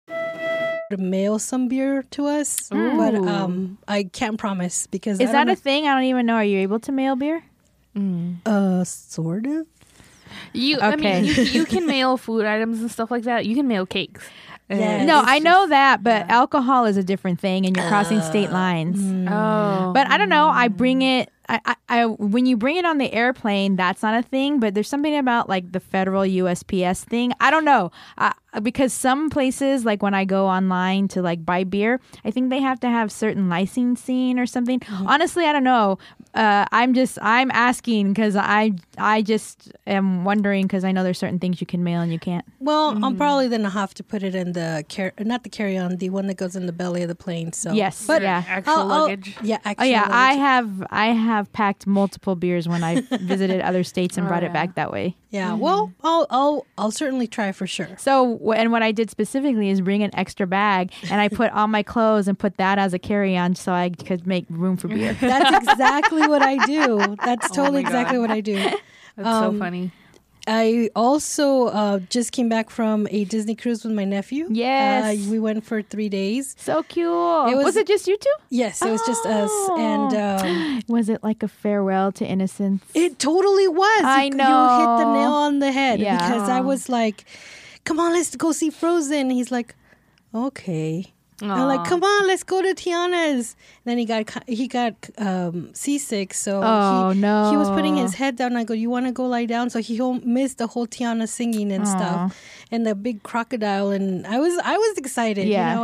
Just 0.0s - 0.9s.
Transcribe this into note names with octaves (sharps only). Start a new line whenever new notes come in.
E5
E5